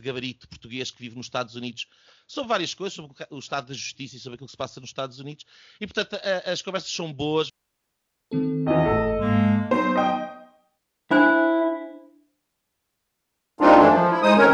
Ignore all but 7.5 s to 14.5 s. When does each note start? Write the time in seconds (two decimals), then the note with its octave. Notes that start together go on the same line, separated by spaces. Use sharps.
8.31 D#3 C4 A4
8.66 E2 E3 D#5
8.86 G1 A2 A4
9.19 G#2 G#3 A#3
9.71 F#3 B3 D#4 C5 C#6
9.96 D#5 G5
11.11 D4 E4 C5 G#5
13.61 G3 A#3 C4 D4 D#4 F4
13.77 F#2 E3 A3 D4
13.92 F3
14.11 E4
14.23 G#3 D#4 C5 D#6
14.37 D#3 A3 C4 C#4 A#4 C#5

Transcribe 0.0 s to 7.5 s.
gabarito português que vive nos Estados Unidos, sobre várias coisas, sobre o estado da justiça e sobre aquilo que se passa nos Estados Unidos. E, portanto, as conversas são boas.